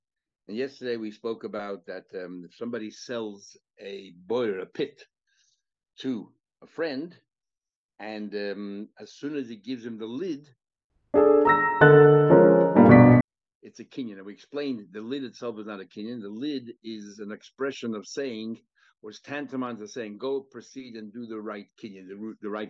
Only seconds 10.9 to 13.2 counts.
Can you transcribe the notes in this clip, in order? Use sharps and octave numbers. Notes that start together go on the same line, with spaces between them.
D4 G#4 A4
A#5 E6 A#6
D3 A4 A#4 D#5 F#6 A6
F3 G#3 C#4 A#4
G2 A#2 G3 A3 A#3 D#4
A#1 B2 D5 B6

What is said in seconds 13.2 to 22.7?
it's a kinyan. And we explained the lid itself is not a kinyan. The lid is an expression of saying, or it's tantamount to saying, go proceed and do the right kinyan, the, the right